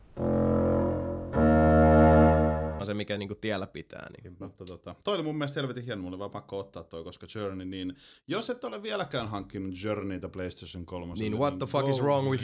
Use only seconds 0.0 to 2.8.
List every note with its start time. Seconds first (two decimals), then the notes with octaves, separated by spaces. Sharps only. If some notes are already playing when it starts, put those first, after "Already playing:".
0.18 F1
1.34 D#2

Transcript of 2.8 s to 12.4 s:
on se, mikä niinku tiellä pitää. Niin. Mutta tota, toi oli mun mielestä helvetin hieno, mulle vaan pakko ottaa toi, koska Journey, niin jos et ole vieläkään hankkinut Journeyta PlayStation 3, Niin what the fuck is wrong with